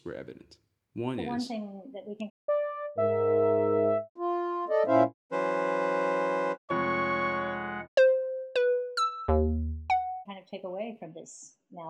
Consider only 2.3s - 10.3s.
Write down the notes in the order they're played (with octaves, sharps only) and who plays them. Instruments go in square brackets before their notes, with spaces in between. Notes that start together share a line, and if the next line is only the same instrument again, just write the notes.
[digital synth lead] D5
[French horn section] G#2 A#4 [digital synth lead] E5
[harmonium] F4
A4 D5 D#5
A#2 C#4 E4 C5 E5 F5
[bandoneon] E3 F#3 C#4 B4 C5
[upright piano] F1 F2 F3 [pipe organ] G#3 F#5 [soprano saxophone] C#5 [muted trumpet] C#6
[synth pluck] C5
B4
E6
D#2
F#5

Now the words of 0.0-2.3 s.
were evident. One the is one thing that we can